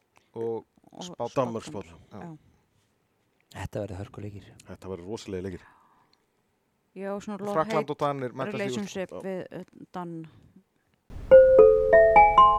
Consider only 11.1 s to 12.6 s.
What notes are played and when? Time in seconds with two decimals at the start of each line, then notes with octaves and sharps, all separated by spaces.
11.31 C5
11.59 A4
11.93 E5
12.16 G#5
12.38 C6